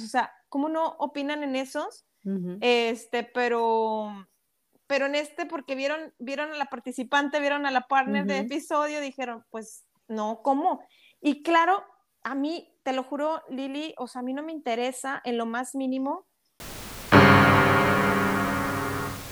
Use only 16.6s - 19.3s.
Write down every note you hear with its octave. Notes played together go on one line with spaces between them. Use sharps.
G#1 G2 C#3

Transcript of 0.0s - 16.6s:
O sea, ¿cómo no opinan en esos? Este, pero pero en este, porque vieron, vieron a la participante, vieron a la partner de episodio, dijeron, pues no, ¿cómo? Y claro, a mí, te lo juro, Lili, o sea, a mí no me interesa en lo más mínimo